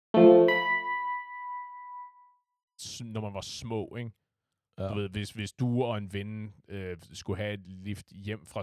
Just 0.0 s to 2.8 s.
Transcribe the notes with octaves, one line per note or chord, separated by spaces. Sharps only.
F3 A3
B5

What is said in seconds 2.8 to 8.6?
når man var små, ikke? Ja. Du ved, hvis, hvis du og en ven øh, skulle have et lift hjem fra